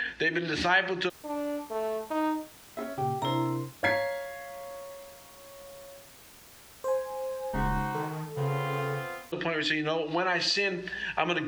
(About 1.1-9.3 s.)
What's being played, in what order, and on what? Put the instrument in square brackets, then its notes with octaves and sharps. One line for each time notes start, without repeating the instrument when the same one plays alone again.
[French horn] D4
A3
D#4
[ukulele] C#4 F4 E5
[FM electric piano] A#2 C#3 [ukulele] G4
[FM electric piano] C3 D4 E5 [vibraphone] E4 A#5 [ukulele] A#4 C5
[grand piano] C#5 F5 A#5 G#6 B6 C7
[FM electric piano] C5 G#5
[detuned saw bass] D#1 [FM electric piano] C#3 G#3 [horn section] D#4 F#4 C5
[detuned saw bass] D#3 [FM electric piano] A4
[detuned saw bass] C#3 [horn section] B3 C4 F4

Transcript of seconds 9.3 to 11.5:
a point where they say, you know, when I sin, I'm going to